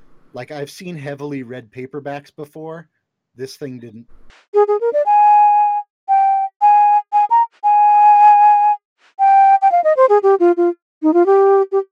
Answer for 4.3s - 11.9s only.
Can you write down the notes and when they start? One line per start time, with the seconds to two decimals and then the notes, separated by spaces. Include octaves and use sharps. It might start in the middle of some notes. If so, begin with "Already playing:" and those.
4.54 G#4
4.68 G#4
4.81 A#4
4.93 D5
5.06 G#5
6.09 G5
6.61 G#5
7.13 G#5
7.30 A#5
7.64 G#5
9.19 G5
9.62 G5
9.72 F5
9.84 D#5
9.97 C5
10.09 G#4
10.23 G4
10.40 F4
10.57 F4
11.03 D#4
11.14 F4
11.26 G4
11.72 G4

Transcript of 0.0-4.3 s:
Like I've seen heavily read paperbacks before. This thing didn't